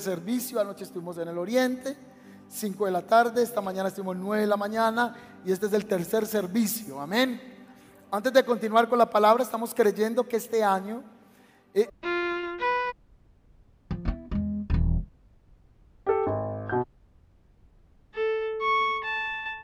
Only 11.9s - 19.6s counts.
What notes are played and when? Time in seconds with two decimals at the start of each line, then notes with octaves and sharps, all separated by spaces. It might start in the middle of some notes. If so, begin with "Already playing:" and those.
12.04 F4
12.59 B4
13.91 F3
14.05 B3 E4
14.31 E2 G#3
14.70 D#1 E3
16.06 G4 A4
16.26 G#1
16.69 B2 F#4 G6
18.14 A4
18.61 C#6
19.03 A5